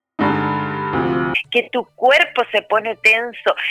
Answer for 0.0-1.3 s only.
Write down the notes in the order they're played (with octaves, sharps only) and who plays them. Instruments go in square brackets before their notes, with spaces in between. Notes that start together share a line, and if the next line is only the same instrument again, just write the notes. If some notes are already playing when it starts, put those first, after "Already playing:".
[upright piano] G2 D3 G#3 D#4
D2 C3 F3